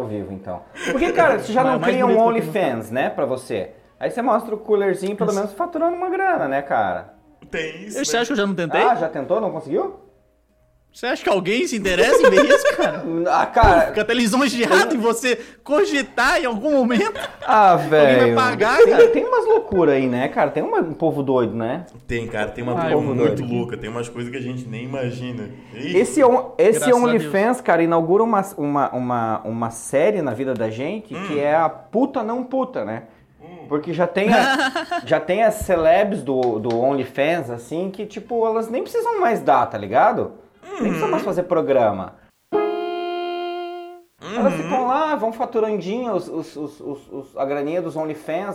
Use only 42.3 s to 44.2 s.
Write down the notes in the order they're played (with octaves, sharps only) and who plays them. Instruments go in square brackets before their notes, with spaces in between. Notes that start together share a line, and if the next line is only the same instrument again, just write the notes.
[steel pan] E4 G#4 [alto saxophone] F4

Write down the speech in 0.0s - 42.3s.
vivo, então. Porque, cara, você já Mas não é mais cria um que OnlyFans, né, pra você. Aí você mostra o coolerzinho, pelo menos faturando uma grana, né, cara? Tem isso. Você né? acha que eu já não tentei? Ah, já tentou? Não conseguiu? Você acha que alguém se interessa em ver isso, cara? Ah, cara... Fica até lisonjeado em você cogitar em algum momento. Ah, velho. pagar, tem, cara? tem umas loucuras aí, né, cara? Tem uma- um povo doido, né? Tem, cara, tem uma eu vou muito doido. louca, tem umas coisas que a gente nem imagina. Ih, Esse, on- esse OnlyFans, cara, inaugura uma, uma, uma, uma série na vida da gente Hum. que é a puta não puta, né? Porque já tem, a- já tem as celebs do, do OnlyFans, assim, que, tipo, elas nem precisam mais dar, tá ligado? Nem Uhum. precisam mais fazer programa.